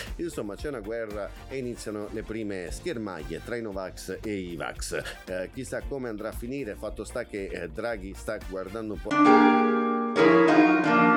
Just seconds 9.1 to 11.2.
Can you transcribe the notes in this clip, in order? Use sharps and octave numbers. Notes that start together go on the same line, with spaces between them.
D4
A#3 G4 G#4
F3 E4 G#4 A#4 C#5
F#3 D#4 F4 F#4
F3 A#3 D4